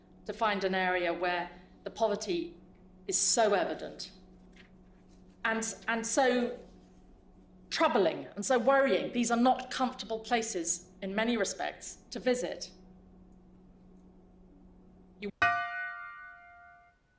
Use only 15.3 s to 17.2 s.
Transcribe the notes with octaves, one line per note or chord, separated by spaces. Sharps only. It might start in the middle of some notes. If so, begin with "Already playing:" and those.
F5 D6 F#6 A#6 D#7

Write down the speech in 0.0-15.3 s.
to find an area where the poverty is so evident and, and so troubling and so worrying. These are not comfortable places in many respects to visit. You